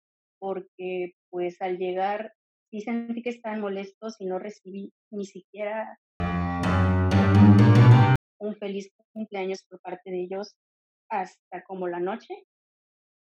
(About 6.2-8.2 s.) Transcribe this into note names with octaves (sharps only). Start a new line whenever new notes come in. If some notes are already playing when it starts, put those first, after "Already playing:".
Already playing: F2
F#2
G2
G#2
A#2
B2
C3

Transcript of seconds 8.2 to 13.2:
un feliz cumpleaños por parte de ellos hasta como la noche.